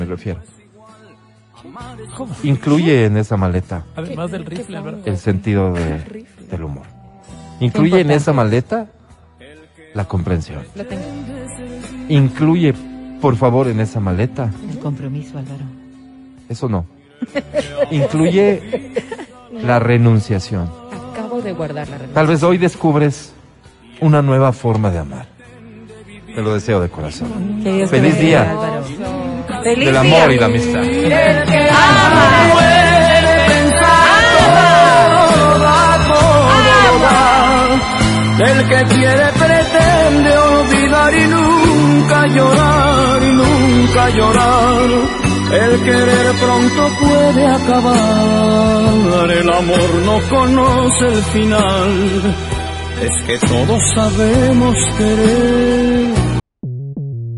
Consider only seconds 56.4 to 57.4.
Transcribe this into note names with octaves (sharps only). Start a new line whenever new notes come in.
B2
C#3
C#3
A#2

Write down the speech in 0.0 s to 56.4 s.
me refiero. Incluye en esa maleta Además del rifle, el sentido de- del humor. Incluye en esa maleta la comprensión. Lo tengo. Incluye, por favor, en esa maleta El compromiso, Álvaro. Eso no. Incluye la renunciación. Acabo de guardar la. Tal vez hoy descubres una nueva forma de amar. Te lo deseo de corazón. Que Feliz bendiga, día. Álvaro. Feliz Del día. amor y la amistad. El que quiere pretende olvidar y nunca llorar y nunca llorar. El querer pronto puede acabar. El amor no conoce el final. Es que todos sabemos querer,